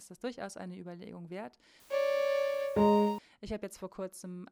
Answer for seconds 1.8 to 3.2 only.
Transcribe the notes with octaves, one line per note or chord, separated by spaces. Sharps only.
C#5 D5
G#3 A#5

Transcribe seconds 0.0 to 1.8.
ist das durchaus eine Überlegung wert.